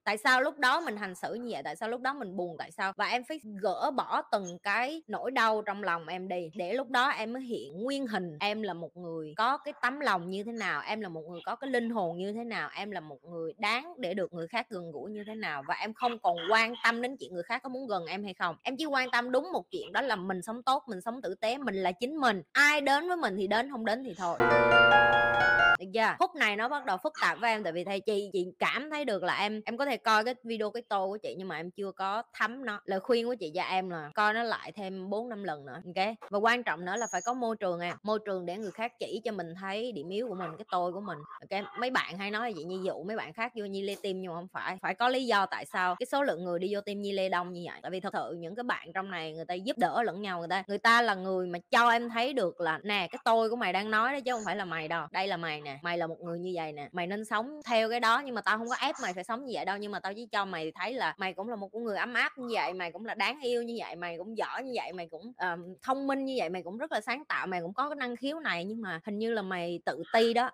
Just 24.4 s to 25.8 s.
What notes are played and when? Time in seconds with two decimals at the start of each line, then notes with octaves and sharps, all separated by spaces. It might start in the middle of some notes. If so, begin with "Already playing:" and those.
Already playing: B2 A#3 F4 B4
24.50 D5
24.71 F5
24.91 G#5
25.12 G#5
25.34 G#5
25.40 F#5
25.59 F5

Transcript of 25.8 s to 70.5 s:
Được chưa? Khúc này nó bắt đầu phức tạp với em, tại vì thầy chi chị cảm thấy được là em em có thể coi cái video cái tô của chị nhưng mà em chưa có thấm nó. Lời khuyên của chị cho em là coi nó lại thêm bốn năm lần nữa, ok? Và quan trọng nữa là phải có môi trường à môi trường để người khác chỉ cho mình thấy điểm yếu của mình, cái tôi của mình, ok? Mấy bạn hay nói vậy như dụ mấy bạn khác vô nhi lê tim nhưng mà không phải. Phải có lý do tại sao cái số lượng người đi vô tim nhi lê đông như vậy? Tại vì thật sự những cái bạn trong này người ta giúp đỡ lẫn nhau, người ta người ta là người mà cho em thấy được là nè, cái tôi của mày đang nói đó chứ không phải là mày đâu. Đây là mày nè, mày là một người như vậy nè, mày nên sống theo cái đó nhưng mà tao không có ép mày phải sống như vậy đâu. Nhưng mà tao chỉ cho mày thấy là mày cũng là một con người ấm áp như vậy mày cũng là đáng yêu như vậy mày cũng giỏi như vậy mày cũng uh, thông minh như vậy mày cũng rất là sáng tạo mày cũng có cái năng khiếu này. Nhưng mà hình như là mày tự ti đó.